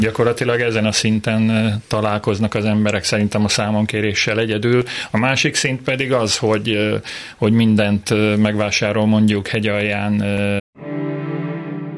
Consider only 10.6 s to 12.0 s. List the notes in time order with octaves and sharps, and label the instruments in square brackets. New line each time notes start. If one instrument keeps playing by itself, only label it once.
[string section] D3 E3 G3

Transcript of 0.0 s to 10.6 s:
Gyakorlatilag ezen a szinten találkoznak az emberek szerintem a számonkéréssel egyedül. A másik szint pedig az, hogy, hogy mindent megvásárol mondjuk hegyalján